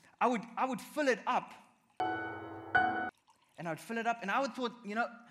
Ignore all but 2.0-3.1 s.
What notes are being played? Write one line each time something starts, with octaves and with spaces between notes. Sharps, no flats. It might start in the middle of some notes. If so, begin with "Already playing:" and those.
Already playing: F#5 F#6
F#5 F#6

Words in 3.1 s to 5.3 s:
and I would fill it up. And I would thought, you know,